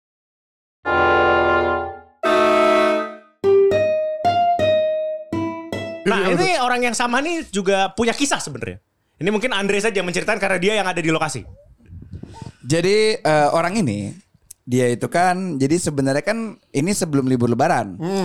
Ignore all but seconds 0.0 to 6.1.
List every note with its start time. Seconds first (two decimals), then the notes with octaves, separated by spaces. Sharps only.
0.86 E2 B2 D3 F4 A4 G5 G#5
2.24 A3 D#4 F#4 E5
3.44 G4
3.71 D#5
4.25 F5
4.59 D#5
5.33 E4
5.72 E5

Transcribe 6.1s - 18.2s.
Nah, Iya, ini orang yang sama nih juga punya kisah sebenarnya. Ini mungkin Andre saja yang menceritakan karena dia yang ada di lokasi. Jadi eh, orang ini dia itu kan jadi sebenarnya kan ini sebelum libur lebaran.